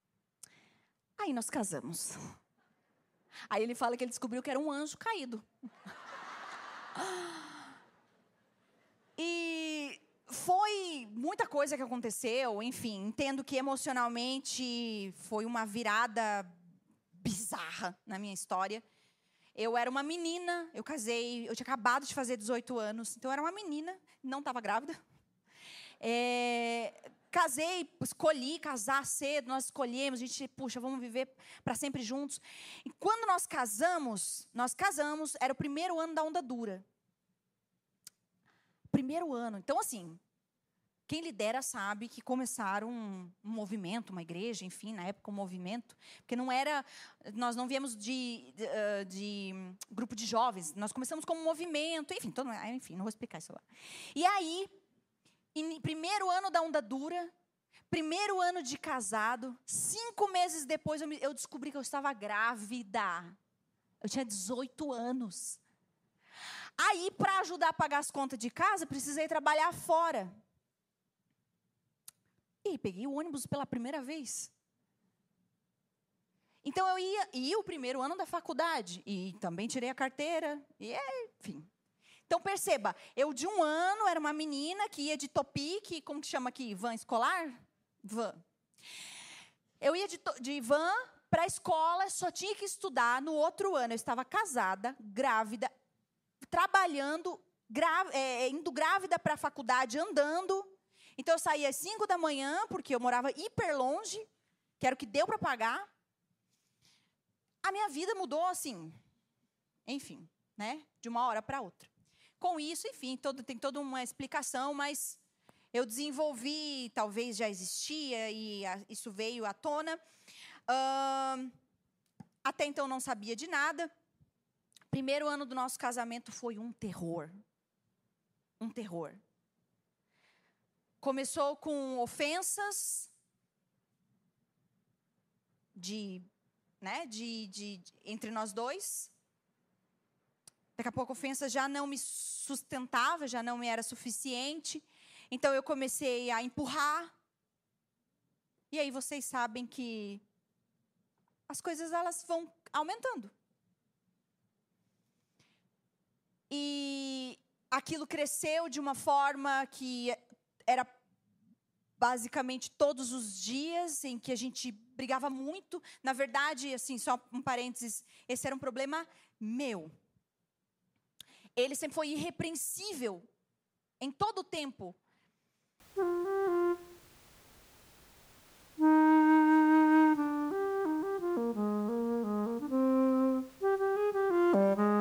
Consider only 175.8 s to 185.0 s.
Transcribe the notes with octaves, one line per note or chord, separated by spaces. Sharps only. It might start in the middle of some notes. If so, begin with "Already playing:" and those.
G4
F4
G4
F4
D#4
D4
G4
D#4
G4
F4
A#3
G#3
A#3
G#3
A#3
D4
C4
G4
G4
G#4
G4
F4
G3
G#3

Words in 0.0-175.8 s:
Aí nós casamos. Aí ele fala que ele descobriu que era um anjo caído. E foi muita coisa que aconteceu, enfim, entendo que emocionalmente foi uma virada bizarra na minha história. Eu era uma menina, eu casei, eu tinha acabado de fazer 18 anos, então eu era uma menina, não estava grávida. É, casei, escolhi casar cedo, nós escolhemos, a gente, puxa, vamos viver para sempre juntos. E quando nós casamos, nós casamos, era o primeiro ano da onda dura. Primeiro ano. Então, assim, quem lidera sabe que começaram um, um, movimento, uma igreja, enfim, na época um movimento, porque não era, nós não viemos de, de, de grupo de jovens, nós começamos como um movimento, enfim, todo, enfim, não vou explicar isso lá. E aí, primeiro ano da onda dura, primeiro ano de casado, cinco meses depois eu, eu descobri que eu estava grávida. Eu tinha 18 anos. Aí, para ajudar a pagar as contas de casa, precisei trabalhar fora. E peguei o ônibus pela primeira vez. Então eu ia, ia o primeiro ano da faculdade e também tirei a carteira e enfim. Então perceba, eu de um ano era uma menina que ia de Topic, como que chama aqui, van escolar, van. Eu ia de, de van para a escola, só tinha que estudar. No outro ano eu estava casada, grávida, trabalhando, é, é, indo grávida para a faculdade, andando. Então eu saía às 5 da manhã, porque eu morava hiper longe, que era o que deu para pagar. A minha vida mudou assim, enfim, né? De uma hora para outra. Com isso, enfim, todo, tem toda uma explicação, mas eu desenvolvi, talvez já existia, e a, isso veio à tona. Uh, até então não sabia de nada. Primeiro ano do nosso casamento foi um terror. Um terror. Começou com ofensas de, né, de, de, de entre nós dois. Daqui a pouco a ofensa já não me sustentava, já não me era suficiente. Então eu comecei a empurrar. E aí vocês sabem que as coisas elas vão aumentando. E aquilo cresceu de uma forma que era basicamente todos os dias em que a gente brigava muito. Na verdade, assim, só um parênteses, esse era um problema meu. Ele sempre foi irrepreensível em todo o tempo.